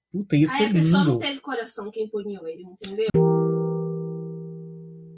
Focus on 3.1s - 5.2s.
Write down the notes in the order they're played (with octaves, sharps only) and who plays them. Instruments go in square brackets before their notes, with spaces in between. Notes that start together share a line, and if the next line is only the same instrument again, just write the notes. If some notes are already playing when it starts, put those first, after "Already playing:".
[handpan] E3 G4 A#4